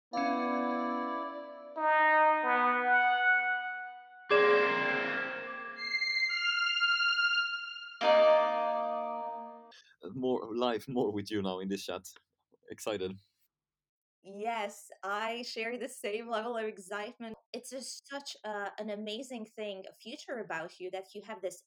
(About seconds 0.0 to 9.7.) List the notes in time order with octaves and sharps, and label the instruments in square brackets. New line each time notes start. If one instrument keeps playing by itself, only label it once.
[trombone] B3 [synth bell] C#4 F5 [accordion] E4 D5
[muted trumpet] D#4
B3
F#5
[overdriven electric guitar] A#3 C4 [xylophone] G#4 D5 [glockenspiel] D6 G#6 E7
[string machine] C7
F6
[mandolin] A#3 D#4 D5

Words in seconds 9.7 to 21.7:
more life more with you now in this chat. Excited. Yes, I share the same level of excitement. It's just such a, an amazing thing, a future about you that you have this